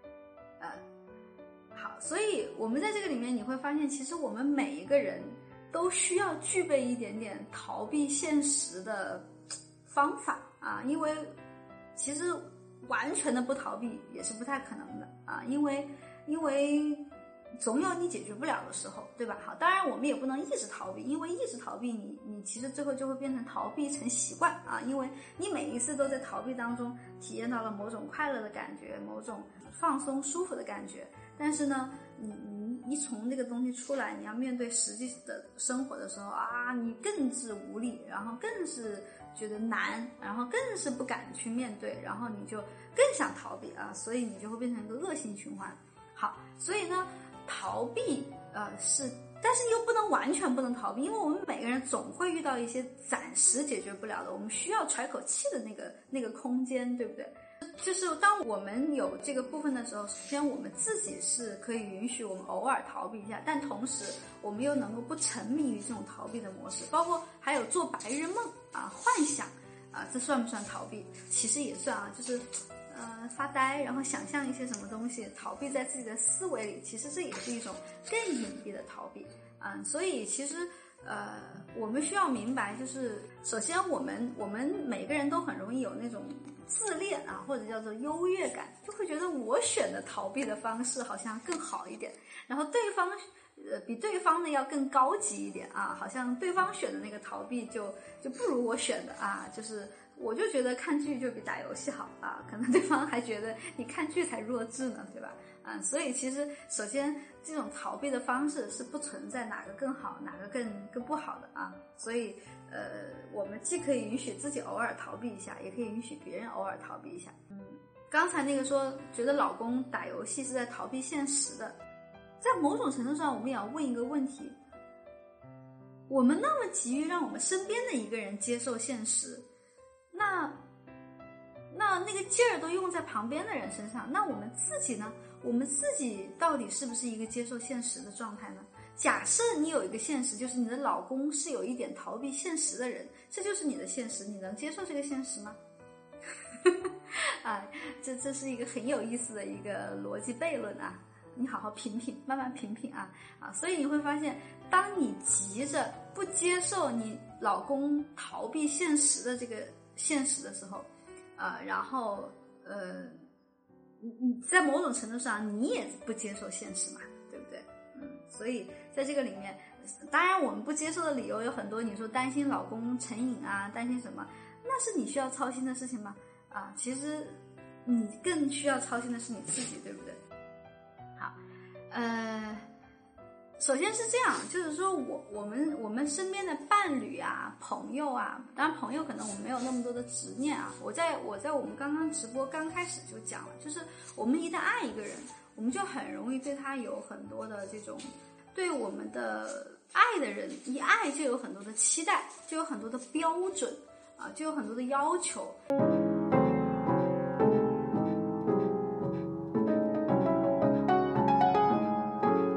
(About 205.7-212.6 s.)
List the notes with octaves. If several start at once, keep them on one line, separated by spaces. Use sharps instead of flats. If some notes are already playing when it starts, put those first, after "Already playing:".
Already playing: C#4 C#5
G#2 E3 G#3 D#4
E2 C#3 F#3 A3 C4 C5
C#3 F#3 C4 E4
C#2 C3 D#3 G#3 A3 C4 A4
G#2 E3 C4 D#4
C2 C3 F#3 G#3 C4 E4 G#4
F#2 C#3 E3
A2 G#3 A3 C#4 E4 A4
D#4 D#5
D#4 D#5
C2 C3 F#3 C4 C#4 E4 C#5
E4 E5
C#4 C#5
C#2 C#3 G#3 C#4 D#4 D#5
F#4 F#5
C#2 C#3 F#3 C#4 A5
G#5
F#5
G#4 G#5
A2 G#3 D#4
A2 F#3 A3 C#4 G#4 G#5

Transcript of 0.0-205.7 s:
呃，好，所以我们在这个里面你会发现，其实我们每一个人都需要具备一点点逃避现实的方法。啊，因为其实完全的不逃避也是不太可能的啊，因为因为总有你解决不了的时候，对吧？好，当然我们也不能一直逃避，因为一直逃避你你其实最后就会变成逃避成习惯啊，因为你每一次都在逃避当中体验到了某种快乐的感觉，某种放松舒服的感觉，但是呢，你你一从那个东西出来，你要面对实际的生活的时候啊，你更是无力，然后更是。觉得难，然后更是不敢去面对，然后你就更想逃避啊，所以你就会变成一个恶性循环。好，所以呢，逃避呃是，但是又不能完全不能逃避，因为我们每个人总会遇到一些暂时解决不了的，我们需要喘口气的那个那个空间，对不对？就是当我们有这个部分的时候，首先我们自己是可以允许我们偶尔逃避一下，但同时我们又能够不沉迷于这种逃避的模式，包括还有做白日梦啊、幻想啊，这算不算逃避？其实也算啊，就是呃发呆，然后想象一些什么东西，逃避在自己的思维里，其实这也是一种更隐蔽的逃避嗯，所以其实。呃，我们需要明白，就是首先，我们我们每个人都很容易有那种自恋啊，或者叫做优越感，会觉得我选的逃避的方式好像更好一点，然后对方呃比对方的要更高级一点啊，好像对方选的那个逃避就就不如我选的啊，就是。我就觉得看剧就比打游戏好啊，可能对方还觉得你看剧才弱智呢，对吧？嗯，所以其实首先这种逃避的方式是不存在哪个更好，哪个更更不好的啊。所以呃，我们既可以允许自己偶尔逃避一下，也可以允许别人偶尔逃避一下。刚才那个说觉得老公打游戏是在逃避现实的，在某种程度上，我们也要问一个问题：我们那么急于让我们身边的一个人接受现实？那，那那个劲儿都用在旁边的人身上，那我们自己呢？我们自己到底是不是一个接受现实的状态呢？假设你有一个现实，就是你的老公是有一点逃避现实的人，这就是你的现实，你能接受这个现实吗？啊，这这是一个很有意思的一个逻辑悖论啊！你好好品品，慢慢品品啊啊！所以你会发现，当你急着不接受你老公逃避现实的这个现实的时候，啊，然后呃，你你在某种程度上你也不接受现实嘛，对不对？嗯，所以在这个里面，当然我们不接受的理由有很多，你说担心老公成瘾啊，担心什么？那是你需要操心的事情吗？啊，其实你更需要操心的是你自己，对不对？好，呃，首先是这样，就是说我我们我们身边的伴侣啊、朋友啊，当然朋友可能我们没有那么多的执念啊。我在我在我们刚刚直播刚开始就讲了，就是我们一旦爱一个人，我们就很容易对他有很多的这种对我们的爱的人一爱就有很多的期待，就有很多的标准啊，就有很多的要求。